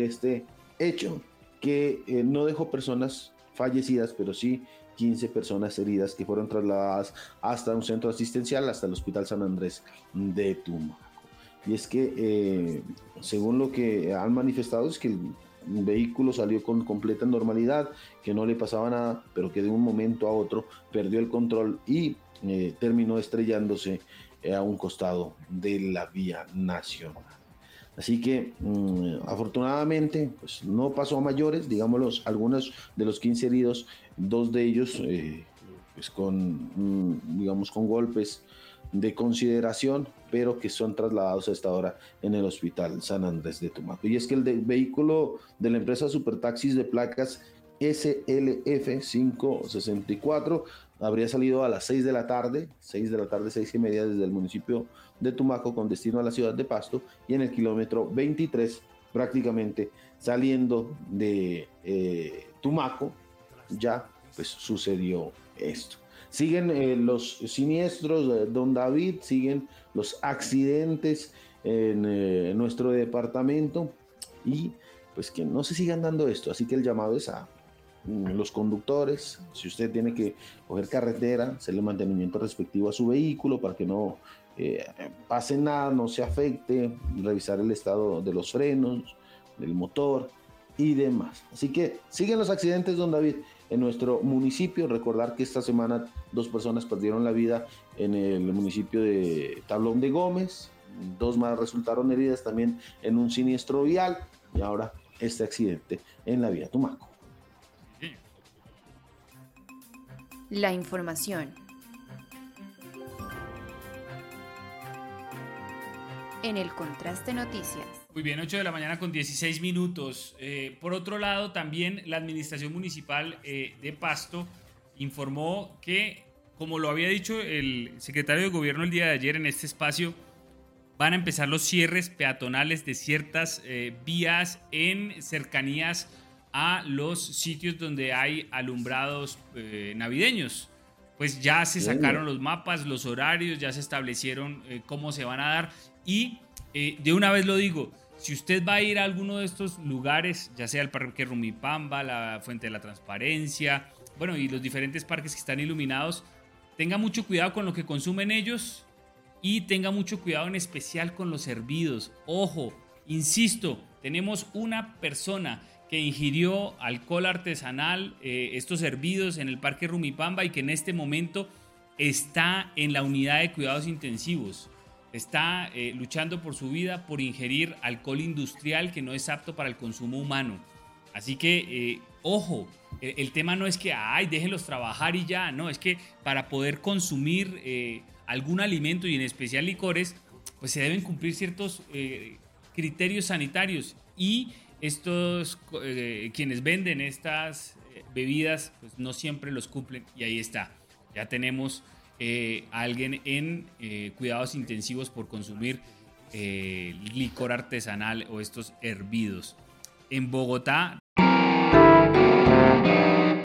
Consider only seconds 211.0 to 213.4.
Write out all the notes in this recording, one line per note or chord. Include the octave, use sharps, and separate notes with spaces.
E3 F#3 C4 A#4 A#5
G1 D3 D4 E4 G4 A4
F#1 B2 G3 A#3 F#4
D2 A2 C3
G2 F3 F#3 D#4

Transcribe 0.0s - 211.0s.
este hecho que eh, no dejó personas fallecidas, pero sí 15 personas heridas que fueron trasladadas hasta un centro asistencial, hasta el Hospital San Andrés de Tumaco. Y es que, eh, según lo que han manifestado, es que el vehículo salió con completa normalidad, que no le pasaba nada, pero que de un momento a otro perdió el control y eh, terminó estrellándose eh, a un costado de la vía nacional. Así que mm, afortunadamente pues no pasó a mayores, digamos algunos de los 15 heridos, dos de ellos eh, pues con, mm, digamos, con golpes de consideración, pero que son trasladados a esta hora en el Hospital San Andrés de Tumaco. Y es que el vehículo de la empresa Supertaxis de placas SLF 564 habría salido a las 6 de la tarde, 6 de la tarde, 6 y media desde el municipio de Tumaco con destino a la ciudad de Pasto y en el kilómetro 23 prácticamente saliendo de eh, Tumaco ya pues sucedió esto. Siguen eh, los siniestros, don David, siguen los accidentes en eh, nuestro departamento y pues que no se sigan dando esto. Así que el llamado es a mm, los conductores, si usted tiene que coger carretera, hacerle mantenimiento respectivo a su vehículo para que no eh, pase nada, no se afecte, revisar el estado de los frenos, del motor y demás. Así que siguen los accidentes, don David, en nuestro municipio. Recordar que esta semana dos personas perdieron la vida en el municipio de Tablón de Gómez, dos más resultaron heridas también en un siniestro vial y ahora este accidente en la vía Tumaco. La información. En el Contraste Noticias. Muy bien, 8 de la mañana con 16 minutos. Eh, por otro lado, también la Administración Municipal eh, de Pasto informó que, como lo había dicho el secretario de Gobierno el día de ayer en este espacio, van a empezar los cierres peatonales de ciertas eh, vías en cercanías a los sitios donde hay alumbrados navideños. Pues ya se sacaron los mapas, los horarios, ya se establecieron cómo se van a dar y de una vez lo digo, si usted va a ir a alguno de estos lugares, ya sea el Parque Rumipamba, la Fuente de la Transparencia, bueno, y los diferentes parques que están iluminados, tenga mucho cuidado con lo que consumen ellos y tenga mucho cuidado en especial con los hervidos. Ojo, insisto, tenemos una persona que ingirió alcohol artesanal, eh, estos hervidos en el Parque Rumipamba y que en este momento está en la unidad de cuidados intensivos está eh, luchando por su vida por ingerir alcohol industrial que no es apto para el consumo humano. Así que, eh, ojo, el, tema no es que, ay, déjenlos trabajar y ya, no, es que para poder consumir eh, algún alimento y en especial licores, pues se deben cumplir ciertos criterios sanitarios y estos, quienes venden estas bebidas, pues no siempre los cumplen y ahí está, ya tenemos eh, alguien en eh, cuidados intensivos por consumir eh, licor artesanal o estos hervidos. En Bogotá,